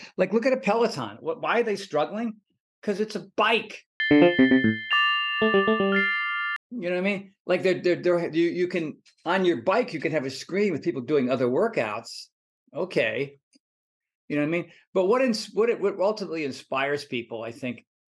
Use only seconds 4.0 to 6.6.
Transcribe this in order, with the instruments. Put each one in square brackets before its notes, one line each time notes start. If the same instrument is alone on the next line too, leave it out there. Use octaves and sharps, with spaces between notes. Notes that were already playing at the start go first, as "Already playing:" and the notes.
Already playing: [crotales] A6 C7 G7
[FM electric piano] D3
F3
C3
C3
A2
[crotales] D6 A6 F7
[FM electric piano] A3
G3
A3
G3
[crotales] F6 A6 C7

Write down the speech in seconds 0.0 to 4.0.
Like, look at a Peloton. What, why are they struggling? Because it's a bike.